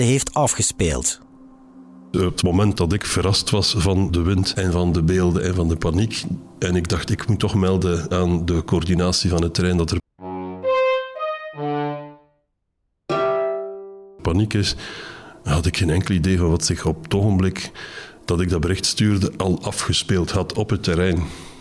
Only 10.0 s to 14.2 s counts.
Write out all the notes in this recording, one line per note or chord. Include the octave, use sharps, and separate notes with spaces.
F#2
C5
D#5
D3
G3 E5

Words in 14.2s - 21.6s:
paniek is, had ik geen enkel idee van wat zich op het ogenblik dat ik dat bericht stuurde al afgespeeld had op het terrein.